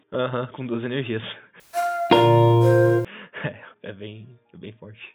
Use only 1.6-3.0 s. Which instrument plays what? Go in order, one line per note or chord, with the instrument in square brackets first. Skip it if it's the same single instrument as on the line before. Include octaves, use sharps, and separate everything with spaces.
[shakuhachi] F5
[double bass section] A#2 D3 [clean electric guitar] F4 A#4 [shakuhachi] D5
[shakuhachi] C5